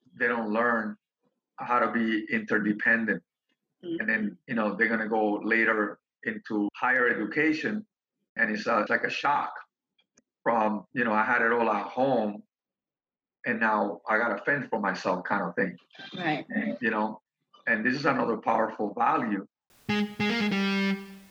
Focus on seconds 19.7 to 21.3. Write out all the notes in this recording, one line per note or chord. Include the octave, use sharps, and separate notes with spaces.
G#3
G#3
A#3
G#3
G3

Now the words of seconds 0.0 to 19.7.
they don't learn how to be interdependent. Mm-hmm. And then, you know, they're going to go later into higher education and it's, uh, it's like a shock from, you know, I had it all at home and now I got to fend for myself kind of thing. Right. And, you know, and this is another powerful value